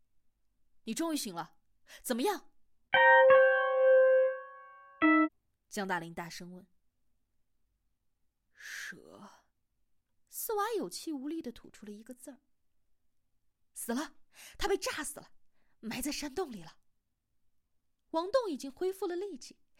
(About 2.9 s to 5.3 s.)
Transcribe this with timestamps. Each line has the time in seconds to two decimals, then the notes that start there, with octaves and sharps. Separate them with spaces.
2.94 C5 G5 A#5
3.30 C#5 G5
5.02 D#4 E5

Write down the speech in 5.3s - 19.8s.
江大林大声问。蛇。四娃有气无力的吐出了一个字儿。死了，他被炸死了，埋在山洞里了。王栋已经恢复了力气，